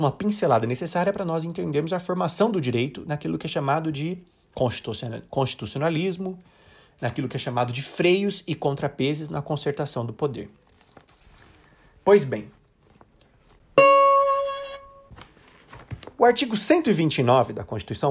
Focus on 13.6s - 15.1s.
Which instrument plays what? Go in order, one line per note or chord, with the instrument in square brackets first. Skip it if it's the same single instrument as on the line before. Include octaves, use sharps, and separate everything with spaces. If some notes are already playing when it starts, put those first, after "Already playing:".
[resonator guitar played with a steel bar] C#5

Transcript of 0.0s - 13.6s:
uma pincelada necessária para nós entendermos a formação do direito naquilo que é chamado de constitucionalismo, naquilo que é chamado de freios e contrapesos na concertação do poder. Pois bem,